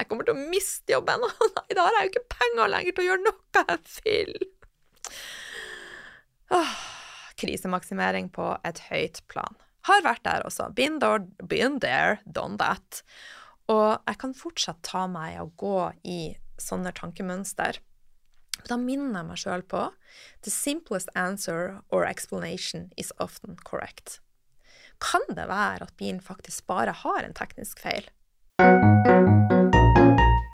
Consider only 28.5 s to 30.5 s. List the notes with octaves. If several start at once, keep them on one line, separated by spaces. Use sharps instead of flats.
F#3 B3 F#5
G#2
F#3 B3
G#2
F#3 B3
A#1 A#5
A#2 F3 A#3 C#4 G#5
A#1 A#5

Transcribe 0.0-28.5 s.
Jeg kommer til å miste jobben. Å nei, da har jeg jo ikke penger lenger til å gjøre noe jeg vil. Åh, krisemaksimering på et høyt plan. Har vært der også. Been there, been there, done that. Og jeg kan fortsatt ta meg og gå i sånne tankemønster. Da minner jeg meg sjøl på The simplest answer or explanation is often correct. Kan det være at bilen faktisk bare har en teknisk feil,